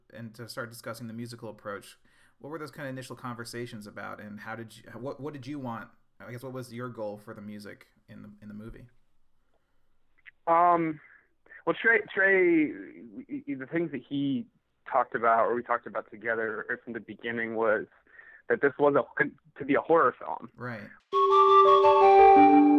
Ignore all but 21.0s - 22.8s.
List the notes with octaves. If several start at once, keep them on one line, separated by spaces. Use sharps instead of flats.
G4 C#6
A5 D6
G4 D6
D5 C#6
D5 A5
G4 G5
A4
D4
D4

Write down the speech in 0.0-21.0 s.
and to start discussing the musical approach, what were those kind of initial conversations about, and how did you what what did you want? I guess what was your goal for the music in the in the movie? Um, well, Trey, Trey, the things that he talked about, or we talked about together from the beginning, was that this was a to be a horror film, right?